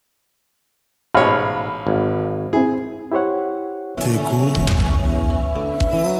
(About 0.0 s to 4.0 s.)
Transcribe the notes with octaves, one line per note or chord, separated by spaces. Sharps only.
A1 G#2 B2 C#5 F5 B5 F6
G#1
C4 E4 G#4
E4 G4 C5 C#5 F#5